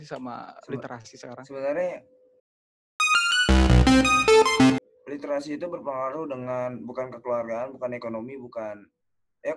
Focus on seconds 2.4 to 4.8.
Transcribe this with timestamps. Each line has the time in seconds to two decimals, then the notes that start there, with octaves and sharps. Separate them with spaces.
3.00 D#6
3.15 F6
3.32 F#6
3.49 C2
3.70 B1
3.87 C4
4.05 D#6
4.28 A4
4.46 C6
4.60 C3